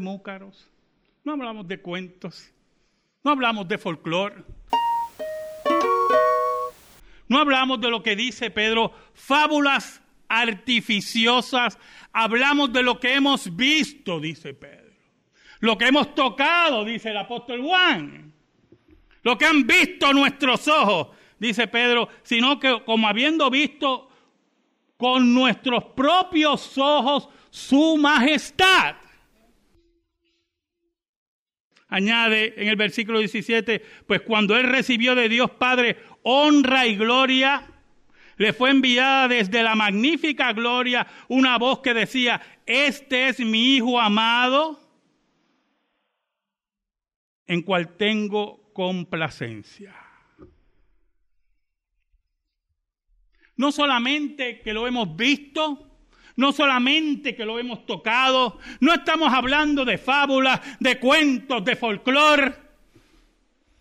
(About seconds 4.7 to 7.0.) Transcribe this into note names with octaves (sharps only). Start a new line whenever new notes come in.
A#5
D#5
E4 D5 C#6
F#4 A#4
B4 D#5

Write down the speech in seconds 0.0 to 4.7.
múcaros, no hablamos de cuentos, no hablamos de folclore,